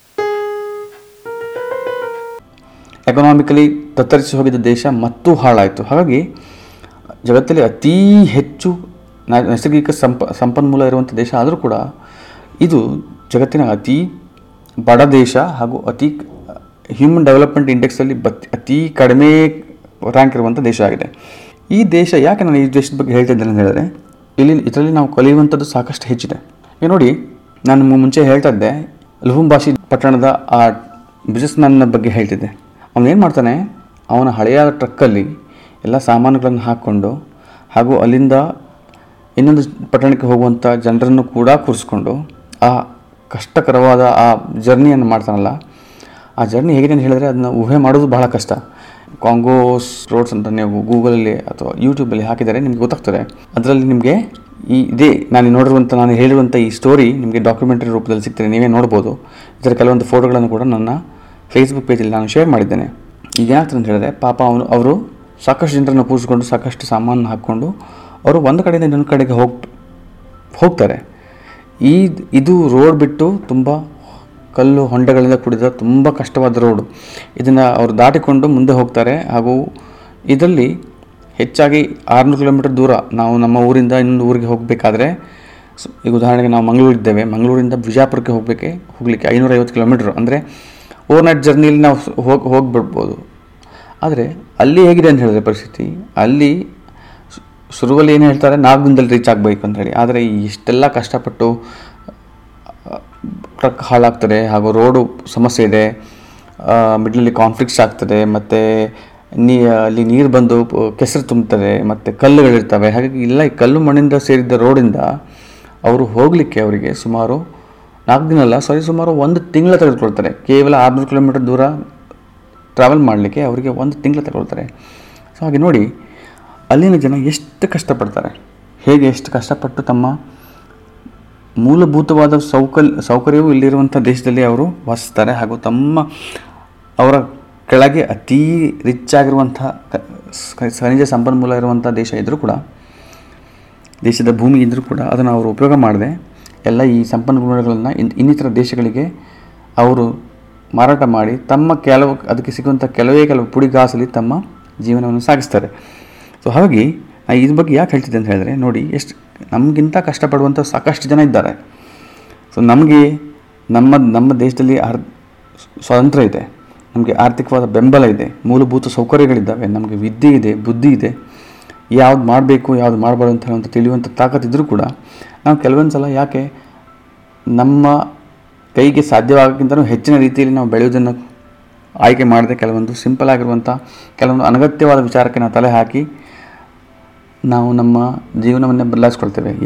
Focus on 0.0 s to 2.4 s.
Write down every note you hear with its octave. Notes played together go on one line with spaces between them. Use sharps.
G#4
A#4
A#4
B4
C5
B4
A#4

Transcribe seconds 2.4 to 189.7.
ಎಕನಾಮಿಕಲಿ ತತ್ತರಿಸಿ ಹೋಗಿದ್ದ ದೇಶ ಮತ್ತೂ ಹಾಳಾಯಿತು. ಹಾಗಾಗಿ ಜಗತ್ತಲ್ಲಿ ಅತೀ ಹೆಚ್ಚು ನೈಸರ್ಗಿಕ ಸಂಪ, ಸಂಪನ್ಮೂಲ ಇರುವಂಥ ದೇಶ ಆದರೂ ಕೂಡ ಇದು ಜಗತ್ತಿನ ಅತಿ ಬಡ ದೇಶ ಹಾಗೂ ಅತಿ ಹ್ಯೂಮನ್ ಡೆವಲಪ್ಮೆಂಟ್ ಇಂಡೆಕ್ಸಲ್ಲಿ ಬತ್, ಅತಿ ಕಡಿಮೆ ರ್ಯಾಂಕ್ ಇರುವಂಥ ದೇಶ ಆಗಿದೆ. ಈ ದೇಶ ಯಾಕೆ ನಾನು ಈ ದೇಶದ ಬಗ್ಗೆ ಹೇಳ್ತಿದ್ದೇನೆ ಅಂತ ಹೇಳಿದ್ರೆ, ಇಲ್ಲಿ ಇದರಲ್ಲಿ ನಾವು ಕಲಿಯುವಂಥದ್ದು ಸಾಕಷ್ಟು ಹೆಚ್ಚಿದೆ. ಈಗ ನೋಡಿ, ನಾನು ಮುಂಚೆ ಹೇಳ್ತಾ ಇದ್ದೆ, ಲುಹುಂಬಾಷಿ ಪಟ್ಟಣದ ಆ ಬಿಸ್ನೆಸ್ ಮ್ಯಾನ್ನ ಬಗ್ಗೆ ಹೇಳ್ತಿದ್ದೆ ಅವನು ಏನು ಮಾಡ್ತಾನೆ, ಅವನ ಹಳೆಯ ಟ್ರಕ್ಕಲ್ಲಿ ಎಲ್ಲ ಸಾಮಾನುಗಳನ್ನು ಹಾಕ್ಕೊಂಡು ಹಾಗೂ ಅಲ್ಲಿಂದ ಇನ್ನೊಂದು ಪಟ್ಟಣಕ್ಕೆ ಹೋಗುವಂಥ ಜನರನ್ನು ಕೂಡ ಕೂರಿಸ್ಕೊಂಡು ಆ ಕಷ್ಟಕರವಾದ ಆ ಜರ್ನಿಯನ್ನು ಮಾಡ್ತಾನಲ್ಲ, ಆ ಜರ್ನಿ ಹೇಗಿದೆ ಅಂತ ಹೇಳಿದ್ರೆ ಅದನ್ನ ಊಹೆ ಮಾಡೋದು ಬಹಳ ಕಷ್ಟ. ಕಾಂಗೋಸ್ ರೋಡ್ಸ್ ಅಂತ ನೀವು ಗೂಗಲಲ್ಲಿ ಅಥವಾ ಯೂಟ್ಯೂಬಲ್ಲಿ ಹಾಕಿದರೆ ನಿಮ್ಗೆ ಗೊತ್ತಾಗ್ತದೆ. ಅದರಲ್ಲಿ ನಿಮಗೆ ಈ ಇದೇ, ನಾನು ನೋಡಿರುವಂಥ ನಾನು ಹೇಳಿರುವಂಥ ಈ ಸ್ಟೋರಿ ನಿಮಗೆ ಡಾಕ್ಯುಮೆಂಟರಿ ರೂಪದಲ್ಲಿ ಸಿಗ್ತದೆ. ನೀವೇ ನೋಡ್ಬೋದು. ಇದರ ಕೆಲವೊಂದು ಫೋಟೋಗಳನ್ನು ಕೂಡ ನನ್ನ ಫೇಸ್ಬುಕ್ ಪೇಜಲ್ಲಿ ನಾನು ಶೇರ್ ಮಾಡಿದ್ದೇನೆ. ಈಗ ಏನಾಗ್ತದೆ ಅಂತ ಹೇಳಿದ್ರೆ, ಪಾಪ ಅವನು, ಅವರು ಸಾಕಷ್ಟು ಜನರನ್ನು ಕೂರಿಸ್ಕೊಂಡು ಸಾಕಷ್ಟು ಸಾಮಾನು ಹಾಕ್ಕೊಂಡು ಅವರು ಒಂದು ಕಡೆಯಿಂದ ಇನ್ನೊಂದು ಕಡೆಗೆ ಹೋಗಿ, ಹೋಗ್ತಾರೆ. ಈ, ಇದು ರೋಡ್ ಬಿಟ್ಟು ತುಂಬ ಕಲ್ಲು ಹೊಂಡಗಳಿಂದ ಕೂಡಿದ ತುಂಬ ಕಷ್ಟವಾದ ರೋಡು ಇದನ್ನು ಅವರು ದಾಟಿಕೊಂಡು ಮುಂದೆ ಹೋಗ್ತಾರೆ. ಹಾಗೂ ಇದರಲ್ಲಿ ಹೆಚ್ಚಾಗಿ ಆರುನೂರು ಕಿಲೋಮೀಟರ್ ದೂರ ನಾವು ನಮ್ಮ ಊರಿಂದ ಇನ್ನೊಂದು ಊರಿಗೆ ಹೋಗಬೇಕಾದ್ರೆ ಈಗ ಉದಾಹರಣೆಗೆ ನಾವು ಮಂಗಳೂರಿದ್ದೇವೆ ಮಂಗಳೂರಿಂದ ಬಿಜಾಪುರಕ್ಕೆ ಹೋಗಬೇಕೆ, ಹೋಗಲಿಕ್ಕೆ ಐನೂರೈವತ್ತು ಕಿಲೋಮೀಟ್ರ್ ಅಂದರೆ ಓವರ್ನೈಟ್ ಜರ್ನಿಯಲ್ಲಿ ನಾವು ಹೋಗಿ, ಹೋಗಿಬಿಡ್ಬೋದು. ಆದರೆ ಅಲ್ಲಿ ಹೇಗಿದೆ ಅಂತ ಹೇಳಿದ್ರೆ ಪರಿಸ್ಥಿತಿ, ಅಲ್ಲಿ ಶುರುವಲ್ಲಿ ಏನು ಹೇಳ್ತಾರೆ? ನಾಲ್ಕು ದಿನದಲ್ಲಿ ರೀಚ್ ಆಗಬೇಕು ಅಂತ ಹೇಳಿ. ಆದರೆ ಇಷ್ಟೆಲ್ಲ ಕಷ್ಟಪಟ್ಟು ಟ್ರಕ್ ಹಾಳಾಗ್ತದೆ ಹಾಗೂ ರೋಡು ಸಮಸ್ಯೆ ಇದೆ ಮಿಡ್ಲಲ್ಲಿ ಕಾನ್ಫ್ಲಿಕ್ಟ್ಸ್ ಆಗ್ತದೆ, ಮತ್ತು ನೀ, ಅಲ್ಲಿ ನೀರು ಬಂದು ಕೆಸರು ತುಂಬ್ತದೆ ಮತ್ತು ಕಲ್ಲುಗಳಿರ್ತವೆ. ಹಾಗಾಗಿ ಇಲ್ಲ, ಈ ಕಲ್ಲು ಮಣ್ಣಿಂದ ಸೇರಿದ್ದ ರೋಡಿಂದ ಅವರು ಹೋಗಲಿಕ್ಕೆ ಅವರಿಗೆ ಸುಮಾರು ನಾಲ್ಕು ದಿನ ಅಲ್ಲ ಸಾರಿ ಸುಮಾರು ಒಂದು ತಿಂಗಳ ತೆಗೆದುಕೊಳ್ತಾರೆ. ಕೇವಲ ಆರುನೂರು ಕಿಲೋಮೀಟರ್ ದೂರ ಟ್ರಾವೆಲ್ ಮಾಡಲಿಕ್ಕೆ ಅವರಿಗೆ ಒಂದು ತಿಂಗಳು ತಗೊಳ್ತಾರೆ ಸೊ, ಹಾಗೆ ನೋಡಿ, ಅಲ್ಲಿನ ಜನ ಎಷ್ಟು ಕಷ್ಟಪಡ್ತಾರೆ. ಹೇಗೆ ಎಷ್ಟು ಕಷ್ಟಪಟ್ಟು ತಮ್ಮ ಮೂಲಭೂತವಾದ ಸೌಕಲ್, ಸೌಕರ್ಯವು ಇಲ್ಲಿರುವಂಥ ದೇಶದಲ್ಲಿ ಅವರು ವಾಸಿಸ್ತಾರೆ ಹಾಗೂ ತಮ್ಮ ಅವರ ಕೆಳಗೆ ಅತೀ ರಿಚ್ ಆಗಿರುವಂಥ ಖನಿಜ ಸಂಪನ್ಮೂಲ ಇರುವಂಥ ದೇಶ ಇದ್ದರೂ ಕೂಡ, ದೇಶದ ಭೂಮಿ ಇದ್ದರೂ ಕೂಡ ಅದನ್ನು ಅವರು ಉಪಯೋಗ ಮಾಡದೆ ಎಲ್ಲ ಈ ಸಂಪನ್ಮೂಲಗಳನ್ನು ಇನ್- ಇನ್ನಿತರ ದೇಶಗಳಿಗೆ ಅವರು ಮಾರಾಟ ಮಾಡಿ ತಮ್ಮ ಕೆಲವು, ಅದಕ್ಕೆ ಸಿಗುವಂಥ ಕೆಲವೇ ಕೆಲವು ಪುಡಿಗಾಸಲಿ ತಮ್ಮ ಜೀವನವನ್ನು ಸಾಗಿಸ್ತಾರೆ. ಸೊ ಹಾಗಾಗಿ ಇದ್ರ ಬಗ್ಗೆ ಯಾಕೆ ಹೇಳ್ತಿದ್ದೆ ಅಂತ ಹೇಳಿದ್ರೆ, ನೋಡಿ, ಎಷ್ಟು, ನಮಗಿಂತ ಕಷ್ಟಪಡುವಂಥ ಸಾಕಷ್ಟು ಜನ ಇದ್ದಾರೆ. ಸೊ ನಮಗೆ ನಮ್ಮ ನಮ್ಮ ದೇಶದಲ್ಲಿ ಆರ್ ಸ್ವಾತಂತ್ರ್ಯ ಇದೆ. ನಮಗೆ ಆರ್ಥಿಕವಾದ ಬೆಂಬಲ ಇದೆ. ಮೂಲಭೂತ ಸೌಕರ್ಯಗಳಿದ್ದಾವೆ. ನಮಗೆ ವಿದ್ಯೆ ಇದೆ, ಬುದ್ಧಿ ಇದೆ. ಯಾವ್ದು ಮಾಡಬೇಕು, ಯಾವ್ದು ಮಾಡಬಾರ್ದು ಅಂತ ಹೇಳುವಂಥ ತಿಳಿಯುವಂಥ ತಾಕತ್ತಿದ್ದರೂ ಕೂಡ ನಾವು ಕೆಲವೊಂದು ಸಲ ಯಾಕೆ ನಮ್ಮ ಕೈಗೆ ಸಾಧ್ಯವಾಗೋಕ್ಕಿಂತಲೂ ಹೆಚ್ಚಿನ ರೀತಿಯಲ್ಲಿ ನಾವು ಬೆಳೆಯೋದನ್ನು ಆಯ್ಕೆ ಮಾಡದೆ ಕೆಲವೊಂದು ಸಿಂಪಲ್ ಆಗಿರುವಂಥ, ಕೆಲವೊಂದು ಅನಗತ್ಯವಾದ ವಿಚಾರಕ್ಕೆ ನಾವು ತಲೆ ಹಾಕಿ ನಾವು ನಮ್ಮ ಜೀವನವನ್ನೇ ಬದಲಾಯಿಸ್ಕೊಳ್ತೇವೆ.